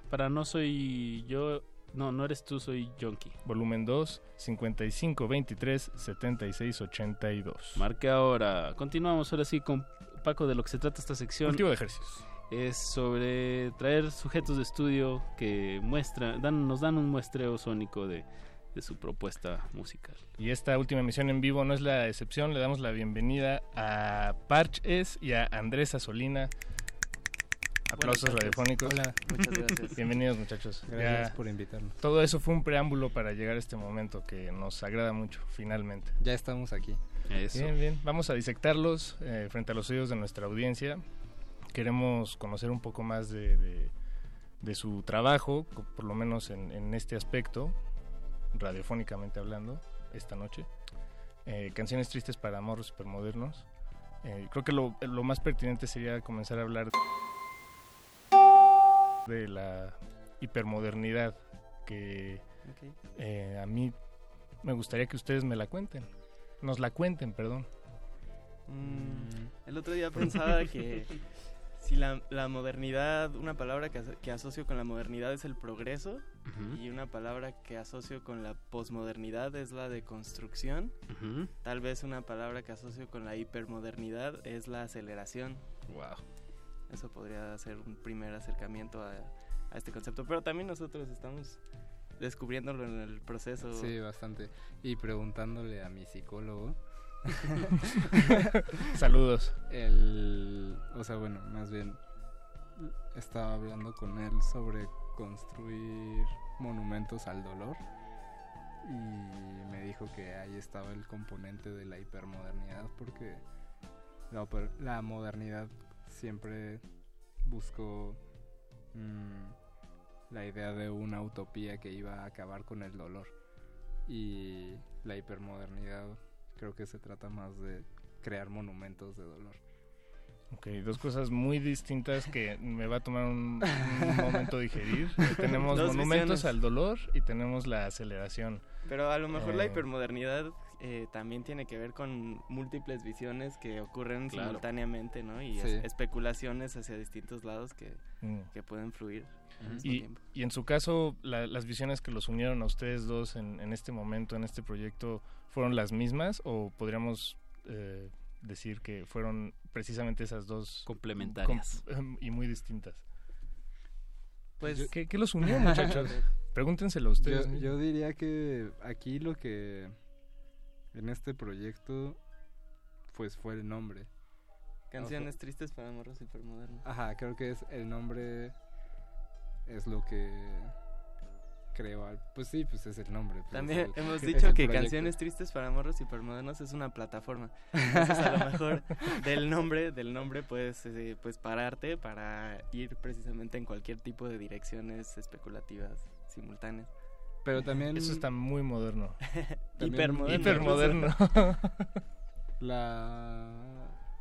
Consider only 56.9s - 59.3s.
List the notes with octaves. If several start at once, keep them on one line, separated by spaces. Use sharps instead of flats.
C6
G4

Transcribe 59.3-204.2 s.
de la hipermodernidad, que eh, a mí me gustaría que ustedes me la cuenten. Nos la cuenten, perdón. Mm, el otro día pensaba que si la, la, modernidad, una palabra que, que, asocio con la modernidad es el progreso y una palabra que asocio con la posmodernidad es la de construcción, tal vez una palabra que asocio con la hipermodernidad es la aceleración. Wow. Eso podría ser un primer acercamiento a, a este concepto, pero también nosotros estamos descubriéndolo en el proceso. Sí, bastante. Y preguntándole a mi psicólogo Saludos. El, o sea, bueno, más bien estaba hablando con él sobre construir monumentos al dolor y me dijo que ahí estaba el componente de la hipermodernidad porque la, modernidad siempre buscó mm, la idea de una utopía que iba a acabar con el dolor y la hipermodernidad creo que se trata más de crear monumentos de dolor. Ok, dos cosas muy distintas que me va a tomar un, momento digerir. tenemos monumentos al dolor y tenemos la aceleración. Pero a lo mejor la hipermodernidad eh, también tiene que ver con múltiples visiones que ocurren simultáneamente, ¿no? Y especulaciones hacia distintos lados que, mm. pueden fluir. y, y en su caso, las visiones que los unieron a ustedes dos en, en, este momento, en este proyecto, ¿fueron las mismas o podríamos... Eh, decir que fueron precisamente esas dos complementarias y muy distintas. Pues, ¿qué, los unió, muchachos? Pregúntenselo ustedes. Yo, diría que aquí lo que en este proyecto pues fue el nombre. Canciones tristes para morros hipermodernos. Ajá, creo que es el nombre es lo que creo. Pues sí, pues es el nombre. Pues También hemos dicho que Canciones Tristes para Morros Hipermodernos es una plataforma. Entonces, a lo mejor del nombre, del nombre puedes eh, pues pararte para ir precisamente en cualquier tipo de direcciones especulativas simultáneas. Pero también... Eso está muy moderno. hipermoderno. Hipermoderno. La...